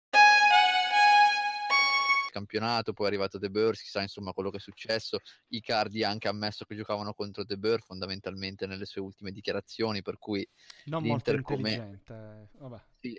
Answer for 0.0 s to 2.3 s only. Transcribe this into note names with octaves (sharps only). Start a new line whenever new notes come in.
G#5
F#5
G#5
C#6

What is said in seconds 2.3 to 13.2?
campionato, poi è arrivato De Boer, si sa insomma quello che è successo. I Cardi ha anche ammesso che giocavano contro De Boer fondamentalmente nelle sue ultime dichiarazioni, per cui non l'Inter molto intelligente. Come... Vabbè Never sì,